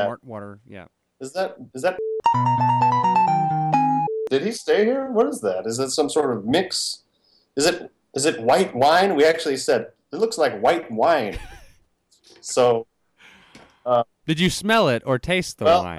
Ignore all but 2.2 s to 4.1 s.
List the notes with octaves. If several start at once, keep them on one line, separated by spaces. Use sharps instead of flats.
A#5
B2 B5
A#5
B2 A5
A#5
B3 A5
B5
F#3 A#5
A5
D#3 G5
D#3
C4 G#5